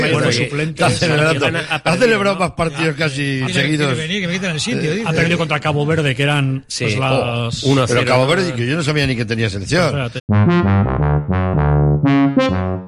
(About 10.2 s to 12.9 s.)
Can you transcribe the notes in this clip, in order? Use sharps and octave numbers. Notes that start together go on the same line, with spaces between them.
G#2
F3
G2
C2
D2
F#2
D2
C#3
C4
F#2